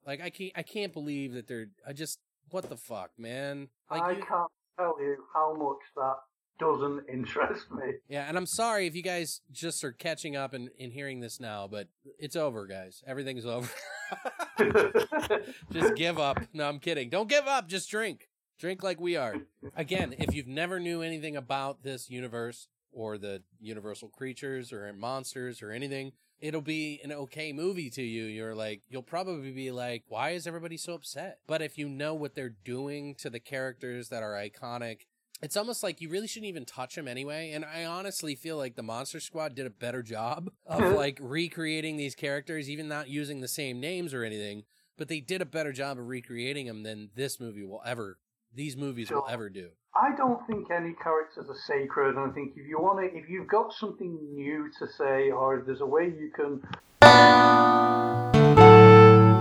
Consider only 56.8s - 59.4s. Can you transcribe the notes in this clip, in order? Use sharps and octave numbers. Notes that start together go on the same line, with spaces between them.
A#2 B3 D4
D3 A3
A2 F#3 A4 F#5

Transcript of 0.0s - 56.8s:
Like i can't i can't believe that they're i just what the fuck man? Like I you- can't tell you how much that doesn't interest me. yeah and i'm sorry if you guys just are catching up and, and hearing this now but it's over guys. Everything's over. Just give up. No i'm kidding. Don't give up. Just drink. Drink like we are. Again if you've never knew anything about this universe or the universal creatures or monsters or anything it'll be an okay movie to you. You're like you'll probably be like why is everybody so upset? But if you know what they're doing to the characters that are iconic it's almost like you really shouldn't even touch them anyway. And I honestly feel like the Monster Squad did a better job of hmm. like recreating these characters, even not using the same names or anything. But they did a better job of recreating them than this movie will ever, these movies will ever do. I don't think any characters are sacred, and I think if you want to, if you've got something new to say, or if there's a way you can